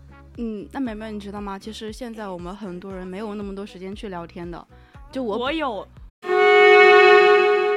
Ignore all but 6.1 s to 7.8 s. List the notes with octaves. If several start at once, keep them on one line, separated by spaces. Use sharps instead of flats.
F#4 G#4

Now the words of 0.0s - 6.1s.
嗯，那梅梅你知道吗？其实现在我们很多人没有那么多时间去聊天的。就我我有，